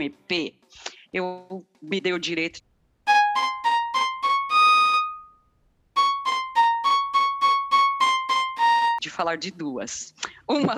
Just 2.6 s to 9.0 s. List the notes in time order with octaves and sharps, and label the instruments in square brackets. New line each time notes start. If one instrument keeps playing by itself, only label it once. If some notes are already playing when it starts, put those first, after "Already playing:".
[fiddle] G#5
C6
A#5
C6
C#6
D#6
C#6
C6
A#5
C#6
C#6
C#6
C#6
C6
C6
A#5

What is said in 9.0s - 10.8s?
de falar de duas. Uma